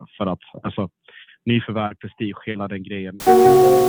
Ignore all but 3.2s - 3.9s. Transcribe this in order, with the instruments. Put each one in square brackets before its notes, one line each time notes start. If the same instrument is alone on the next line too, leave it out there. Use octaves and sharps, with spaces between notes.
[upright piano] A#3 F#4
C#3 F#4
A#3 C5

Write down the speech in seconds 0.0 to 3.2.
för att alltså, nyförvärv, prestige, hela den grejen.